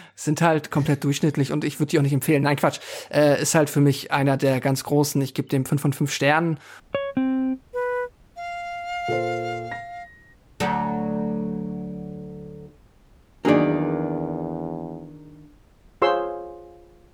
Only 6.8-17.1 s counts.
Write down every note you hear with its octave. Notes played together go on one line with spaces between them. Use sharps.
C#5
C4
B4
F5
A#2 A4 C5
A#6
D2 F#3 A4
E2 D#3 F#3 A#3 D4 G#4 D5
F4 G#4 C5 C#5 C6 E6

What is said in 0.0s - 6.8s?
sind halt komplett durchschnittlich und ich würde die auch nicht empfehlen. Nein, Quatsch. Äh, ist halt für mich einer der ganz großen. Ich gebe dem fünf von fünf Sternen